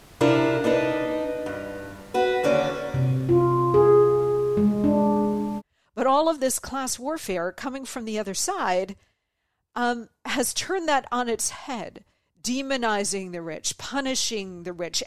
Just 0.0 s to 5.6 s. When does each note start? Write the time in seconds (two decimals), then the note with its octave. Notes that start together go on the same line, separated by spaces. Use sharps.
0.21 C3 D4 E4 F4 A#4
0.64 D4 D#4 B4 D#5
1.46 G2
2.14 F#4 B4
2.43 D#2 D3 C#4 D5
2.94 C3
3.29 F4
3.74 G#4
4.57 G#3
4.84 D4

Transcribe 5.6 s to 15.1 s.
But all of this class warfare coming from the other side um, has turned that on its head, demonizing the rich, punishing the rich.